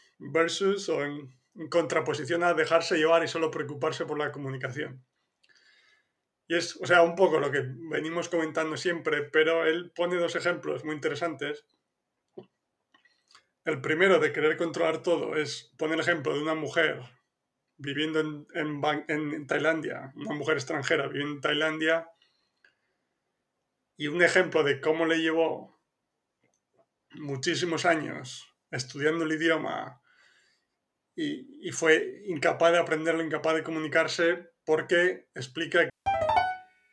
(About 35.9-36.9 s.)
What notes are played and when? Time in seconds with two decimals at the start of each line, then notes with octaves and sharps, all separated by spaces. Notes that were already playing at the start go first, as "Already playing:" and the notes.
36.06 G5
36.14 E5
36.21 D#5
36.29 A5
36.36 F#5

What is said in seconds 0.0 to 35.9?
versus o en contraposición a dejarse llevar y solo preocuparse por la comunicación. Y es, o sea, un poco lo que venimos comentando siempre, pero él pone dos ejemplos muy interesantes. El primero de querer controlar todo es poner el ejemplo de una mujer viviendo en, en, Tailandia, una mujer extranjera viviendo en Tailandia, y un ejemplo de cómo le llevó muchísimos años estudiando el idioma y, y, fue incapaz de aprenderlo, incapaz de comunicarse porque explica